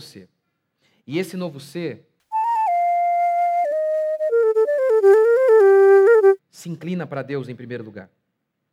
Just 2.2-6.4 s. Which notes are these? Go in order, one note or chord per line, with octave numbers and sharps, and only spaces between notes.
A5
A#5
A5
F5
D5
D#5
D#5
A#4
A4
A4
D5
C5
A4
G4
A4
A#4
C5
A4
G4
A#4
A4
G4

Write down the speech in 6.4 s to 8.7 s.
se inclina para Deus em primeiro lugar.